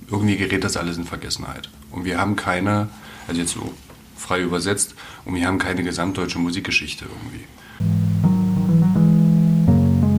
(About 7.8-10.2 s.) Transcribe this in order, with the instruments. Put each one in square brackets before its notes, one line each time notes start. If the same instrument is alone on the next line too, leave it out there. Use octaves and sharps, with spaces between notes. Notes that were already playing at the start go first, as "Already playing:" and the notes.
Already playing: [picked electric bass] G#2 E3 G#3
D#3 F#3
D#3
E3
F#3
E3 G#3
F#2 C#3 F#3 A#3
G#3